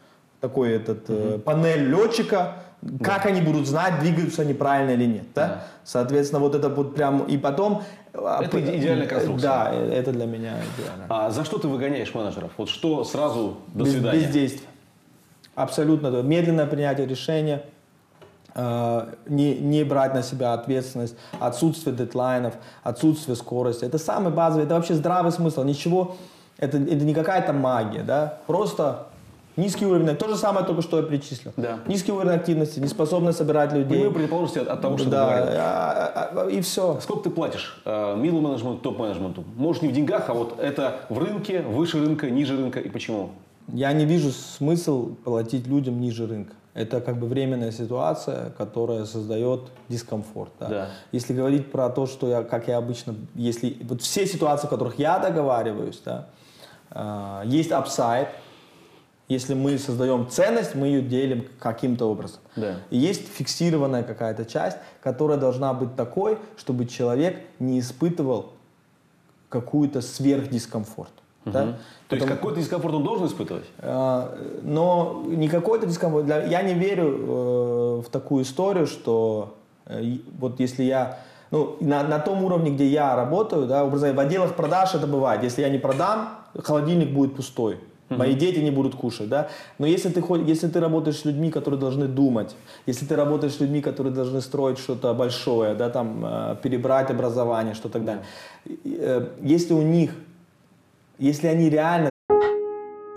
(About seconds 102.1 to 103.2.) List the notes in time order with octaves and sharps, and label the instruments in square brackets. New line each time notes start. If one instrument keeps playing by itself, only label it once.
[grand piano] G#4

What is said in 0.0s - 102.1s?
Такой этот э, панель летчика, да. как они будут знать, двигаются они правильно или нет. Да? Да. Соответственно, вот это вот прям, и потом... А, это идеальная конструкция. Да, э, это для меня идеально. А за что ты выгоняешь менеджеров? Вот что сразу до Без, свидания? Бездействие. Абсолютно. Медленное принятие решения, э, не, не брать на себя ответственность, отсутствие дедлайнов, отсутствие скорости. Это самый базовый, это вообще здравый смысл. Ничего, это, это не какая-то магия, да, просто Низкий уровень, то же самое только что я перечислил. Да. Низкий уровень активности, неспособность собирать людей. Прямые противоположности от, от того, что да, ты говорил. А, а, а, и все. Сколько ты платишь э, middle менеджменту, топ менеджменту? Может не в деньгах, а вот это в рынке, выше рынка, ниже рынка и почему? Я не вижу смысл платить людям ниже рынка. Это как бы временная ситуация, которая создает дискомфорт. Да? Да. Если говорить про то, что я, как я обычно, если вот все ситуации, в которых я договариваюсь, да, э, есть апсайд, если мы создаем ценность, мы ее делим каким-то образом. Да. И есть фиксированная какая-то часть, которая должна быть такой, чтобы человек не испытывал какую-то сверхдискомфорт. Угу. Да? То Потому, есть какой-то дискомфорт он должен испытывать? Э, но не какой-то дискомфорт. Я не верю э, в такую историю, что э, вот если я ну, на, на том уровне, где я работаю, да, образно, в отделах продаж это бывает. Если я не продам, холодильник будет пустой. Угу. Мои дети не будут кушать, да. Но если ты, если ты работаешь с людьми, которые должны думать, если ты работаешь с людьми, которые должны строить что-то большое, да, там, э, перебрать образование, что тогда, э, если у них, если они реально